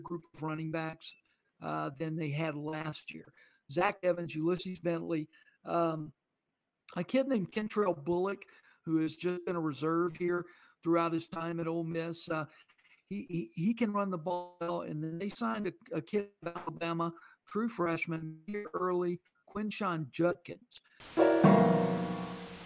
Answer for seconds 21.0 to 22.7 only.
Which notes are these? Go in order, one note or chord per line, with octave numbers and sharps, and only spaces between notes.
E4 F#4 A#4 C#5 D5 E5
B1 F2 A#3 E5 F5 C#6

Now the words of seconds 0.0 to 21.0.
group of running backs uh, than they had last year. Zach Evans, Ulysses Bentley, um, a kid named Kentrell Bullock, who has just been a reserve here throughout his time at Ole Miss. Uh, he, he, he can run the ball. And then they signed a, a kid of Alabama, true freshman, here early, Quinshon Judkins.